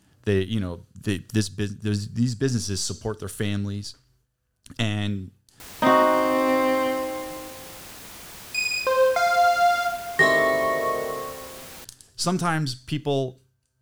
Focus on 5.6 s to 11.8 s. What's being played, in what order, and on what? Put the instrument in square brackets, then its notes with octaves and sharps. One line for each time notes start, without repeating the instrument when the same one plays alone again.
[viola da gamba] C4 [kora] D#4 F#4
[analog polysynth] D#7
C5
F5
[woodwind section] D2 D#3 C#6 [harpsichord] C4 E4 G4 [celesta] A#6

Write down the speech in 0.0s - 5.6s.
they you know they this bus- there's- these businesses support their families, and